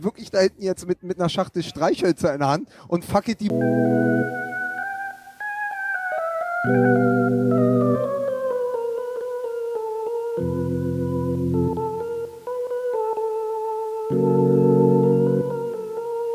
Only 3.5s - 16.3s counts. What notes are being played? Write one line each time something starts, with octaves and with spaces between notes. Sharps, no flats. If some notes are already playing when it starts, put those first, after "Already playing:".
Already playing: B2 G#3 B3 E4
G5
F#5
G5
G#5
G5
F#5
D#5
E5
F5
B2 G3 B3 F#5
G5
F#5
F5
E5
D#5
D5
C5
C#5
C5
B4
A#4
B4
A#4
B4
A#4
A4
A#4
F2 C3 F3 B4
A4
A4
A#4
B4
B4
A4
A4
C#3 F#3 A#3
A#4
B4
A#4
A4
A#4